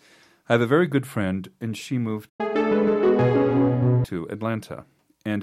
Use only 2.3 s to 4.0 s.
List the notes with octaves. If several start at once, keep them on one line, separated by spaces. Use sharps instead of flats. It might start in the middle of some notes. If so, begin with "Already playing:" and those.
A3 G#4
D4 A4
G#3 B4
G#3 A4
B3 F#4
B2 G#4
C#4
B2
B2
B2